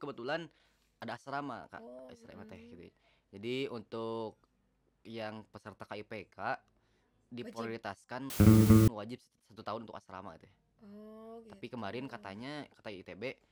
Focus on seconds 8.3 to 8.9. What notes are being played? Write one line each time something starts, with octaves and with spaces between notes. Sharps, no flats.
G#2
A2
A2